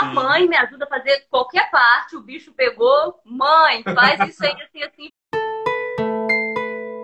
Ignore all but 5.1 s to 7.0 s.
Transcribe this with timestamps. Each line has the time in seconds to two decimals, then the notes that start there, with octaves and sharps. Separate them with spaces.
5.33 A4
5.66 B4
5.98 A3
6.29 C7
6.56 B4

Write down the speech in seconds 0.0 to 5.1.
mãe me ajuda a fazer qualquer parte. O bicho pegou, mãe, faz isso aí assim, assim